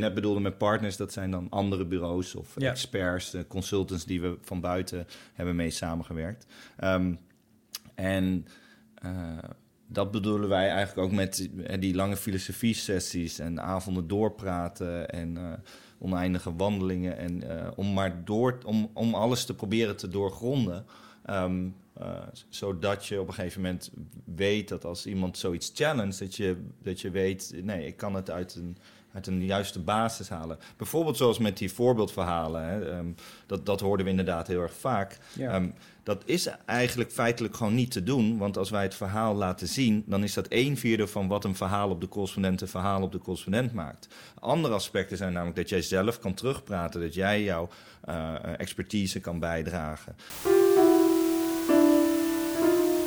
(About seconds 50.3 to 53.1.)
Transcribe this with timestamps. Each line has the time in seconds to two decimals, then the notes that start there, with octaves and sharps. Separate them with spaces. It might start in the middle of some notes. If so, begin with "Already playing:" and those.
50.45 F4 G4
50.76 E4 F#4
51.69 D4 E4
52.55 E4
52.62 D#4 F4